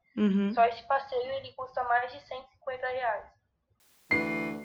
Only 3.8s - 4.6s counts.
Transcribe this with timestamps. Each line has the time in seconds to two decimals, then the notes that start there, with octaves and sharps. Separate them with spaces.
4.11 D2 E3 C7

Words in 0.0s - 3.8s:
Uhum. Só esse passeio ele custa mais de 150 reais.